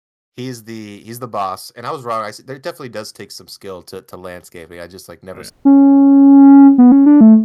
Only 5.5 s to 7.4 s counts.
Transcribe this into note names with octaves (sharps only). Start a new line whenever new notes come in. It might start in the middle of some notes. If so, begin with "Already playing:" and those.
C#4
B3
C#4
D4
A3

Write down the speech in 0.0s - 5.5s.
He's the he's the boss, and I was wrong. I s- there definitely does take some skill to, to landscaping. I just like never Oh, yeah.